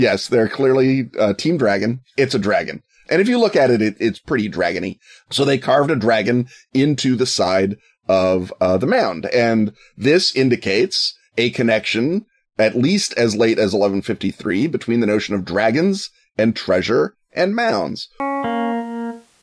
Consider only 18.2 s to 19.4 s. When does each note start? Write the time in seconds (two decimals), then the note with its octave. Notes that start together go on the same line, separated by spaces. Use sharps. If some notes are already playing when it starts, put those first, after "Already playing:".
Already playing: C#4
18.44 A#3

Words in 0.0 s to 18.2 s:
Yes, they're clearly uh, Team Dragon. It's a dragon. And if you look at it, it it's pretty dragony. So they carved a dragon into the side of uh, the mound. And this indicates a connection, at least as late as 1153, between the notion of dragons and treasure and mounds,